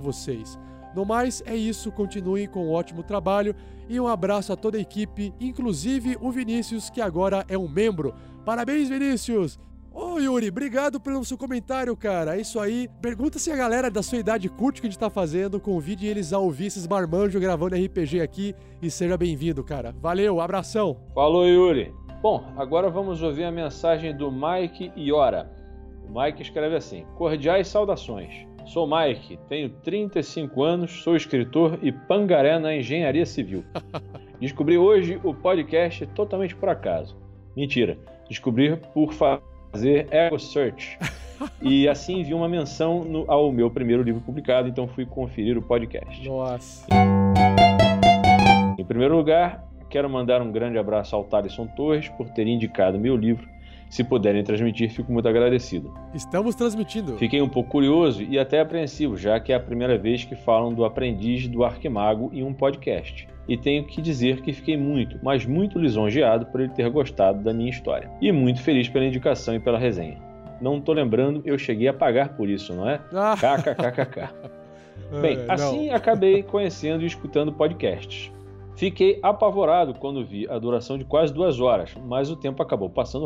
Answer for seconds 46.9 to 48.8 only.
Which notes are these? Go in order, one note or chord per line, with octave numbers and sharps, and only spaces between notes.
G2 F#5
G2 F#5
F5
G2 E5
F5
G2 F#5
G#5
G5